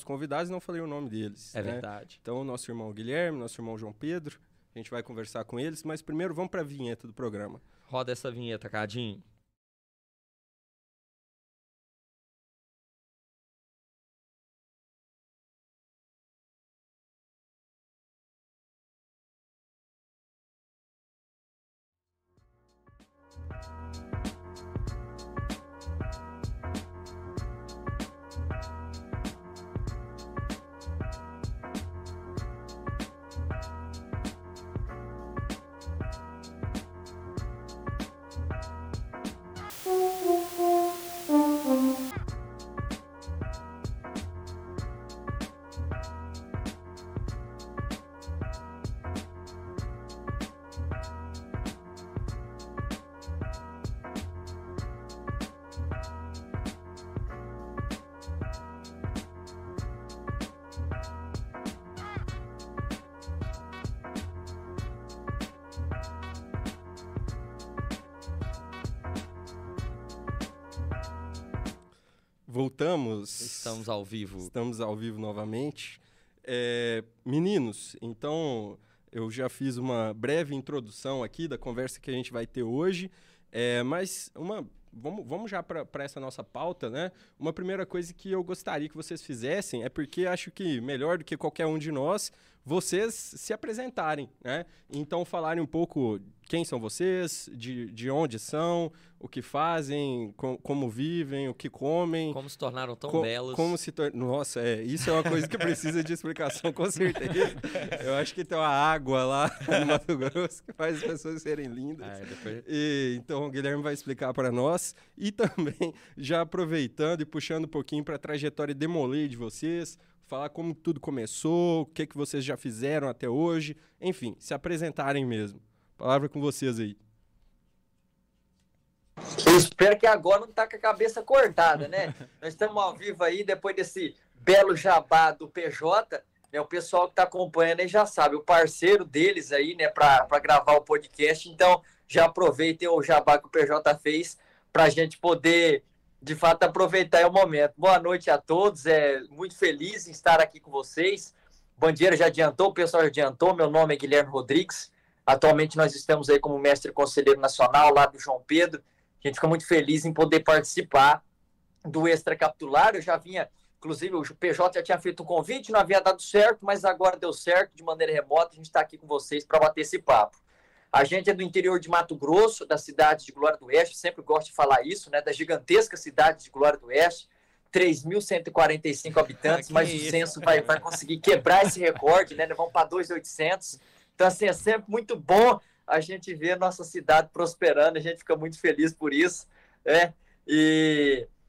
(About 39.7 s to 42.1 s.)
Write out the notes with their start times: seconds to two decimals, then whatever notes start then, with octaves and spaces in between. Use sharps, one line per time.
39.86 F#4
40.23 F4
40.58 F4
41.29 D4
41.65 C4